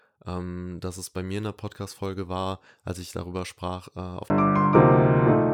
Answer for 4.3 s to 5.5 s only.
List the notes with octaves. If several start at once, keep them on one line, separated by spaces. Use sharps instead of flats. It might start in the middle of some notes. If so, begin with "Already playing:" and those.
Already playing: G1 G2 D3
D6
C6
D2 C3 F3 A#3 D#4 D6
A#2 A3 D#4